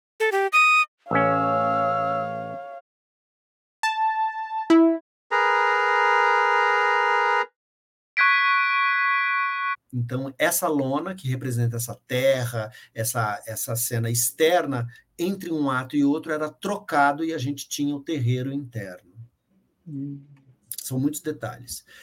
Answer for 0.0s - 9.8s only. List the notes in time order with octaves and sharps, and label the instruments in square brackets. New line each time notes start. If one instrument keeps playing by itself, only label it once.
[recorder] A4
G4
D#6
[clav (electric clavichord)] A1 C#4 [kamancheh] C#5 F5 [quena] E6
[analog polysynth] A5
E4
[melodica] G#4 A#4 B4 A#5
[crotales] C#6 F#6 G#6 B6 D7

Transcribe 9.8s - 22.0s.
Então, essa lona, que representa essa terra, essa, essa cena externa, entre um ato e outro, era trocado e a gente tinha o terreiro interno. Hum. São muitos detalhes.